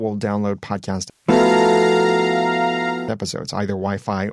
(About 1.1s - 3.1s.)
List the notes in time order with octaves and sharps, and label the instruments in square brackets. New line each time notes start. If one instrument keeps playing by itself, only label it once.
[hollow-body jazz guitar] F3 A3 B3 [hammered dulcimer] E4 F#4 A4 [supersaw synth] F5 A#5